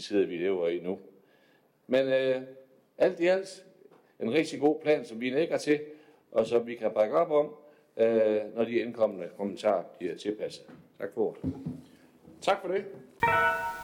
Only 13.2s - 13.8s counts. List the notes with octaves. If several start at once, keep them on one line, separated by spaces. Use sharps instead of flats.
A#4 E5 F#5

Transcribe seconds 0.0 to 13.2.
tider, vi lever i nu. Men øh, alt i alt en rigtig god plan, som vi nækker til, og som vi kan bakke op om, øh, når de indkommende kommentarer bliver tilpasset. Tak for ordet. Tak for det.